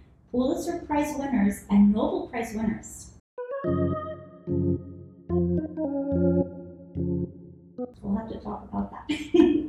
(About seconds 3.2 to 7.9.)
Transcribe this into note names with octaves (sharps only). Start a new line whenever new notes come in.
B4
C#5
F#2 C#3 F3 D#5
F#2 C#3 F3
F2 F3 F4
D#4
D#4
C#4
F2 F3
F2 C#3 F3
B3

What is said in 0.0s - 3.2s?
Pulitzer Prize winners, and Nobel Prize winners.